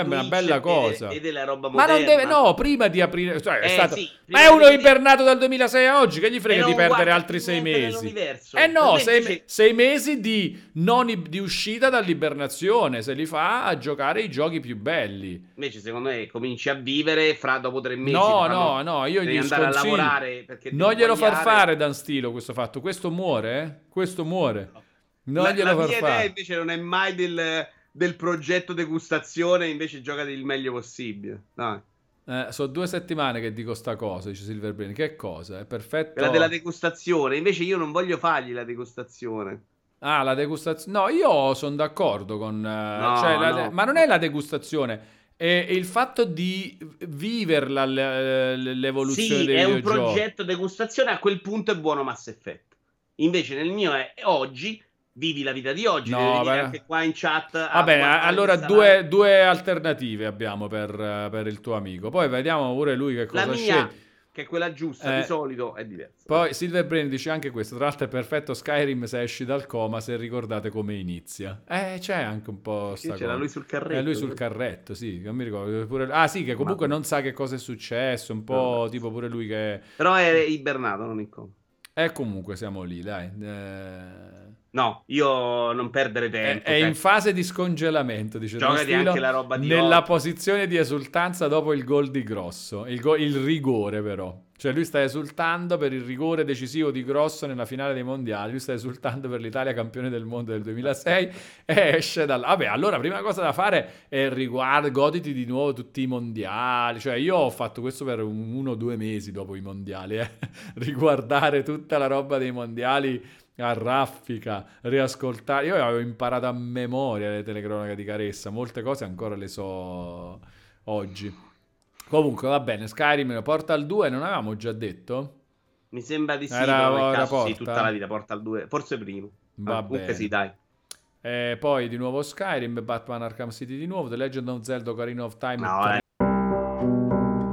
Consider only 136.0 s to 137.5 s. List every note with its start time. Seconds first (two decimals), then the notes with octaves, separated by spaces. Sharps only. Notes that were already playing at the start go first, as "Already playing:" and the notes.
136.20 C2
136.51 G3
136.80 B2
137.11 C2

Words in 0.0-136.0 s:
una bella cosa. E, e roba ma non deve, no, prima di aprire, cioè, è, eh, stato, sì, ma è uno ibernato dal 2006 a oggi, che gli frega di perdere altri sei mesi? Eh no, sei, sei, mesi di, non, di uscita dall'ibernazione, se li fa a giocare i giochi più belli. Invece secondo me cominci a vivere fra dopo tre mesi. No, no, no, io gli andare a lavorare perché non glielo far fare Dan Stilo questo fatto, questo muore, eh? Questo muore. Non la, glielo la mia idea invece non è mai del, del, progetto degustazione, invece giocate il meglio possibile. Dai. Eh, sono due settimane che dico sta cosa, dice Silverbrain. Che cosa? È perfetto. Quella della degustazione. Invece io non voglio fargli la degustazione. Ah, la degustazione. No, io sono d'accordo con... Uh, no, cioè, no. De... Ma non è la degustazione. È il fatto di viverla l'evoluzione sì, è un progetto degustazione. A quel punto è buono Mass Effect. Invece nel mio è oggi vivi la vita di oggi, no, anche qua in chat. Vabbè, allora due, due, alternative abbiamo per, per, il tuo amico. Poi vediamo pure lui che cosa sceglie. Che è quella giusta, eh, di solito è diversa. Poi Silver Brain dice anche questo. Tra l'altro è perfetto Skyrim se esci dal coma, se ricordate come inizia. Eh, c'è anche un po' sta C'era cosa. lui sul carretto. È lui sul carretto, sì, non mi ricordo. Pure... Ah sì, che comunque Ma... non sa che cosa è successo, un po' no, tipo pure lui che... Però è ibernato, non in coma. E comunque siamo lì, dai. Eh... No, io non perdere tempo. È, è in fase di scongelamento, dice Giocati anche la roba di Nella oggi. posizione di esultanza dopo il gol di Grosso. Il, go- il, rigore, però. Cioè, lui sta esultando per il rigore decisivo di Grosso nella finale dei mondiali. Lui sta esultando per l'Italia campione del mondo del 2006. e esce dal. Vabbè, allora, prima cosa da fare è riguardo, goditi di nuovo tutti i mondiali. Cioè, io ho fatto questo per uno o due mesi dopo i mondiali. Eh? Riguardare tutta la roba dei mondiali a raffica, riascoltare. Io avevo imparato a memoria le telecronache di Caressa, molte cose ancora le so oggi. Comunque va bene, Skyrim Portal 2 non avevamo già detto? Mi sembra di sì, era, però era sì, tutta la vita Portal 2, forse primo. Va ah, bene. sì, dai. E poi di nuovo Skyrim, Batman Arkham City di nuovo, The Legend of Zelda Ocarina of Time No, 3D.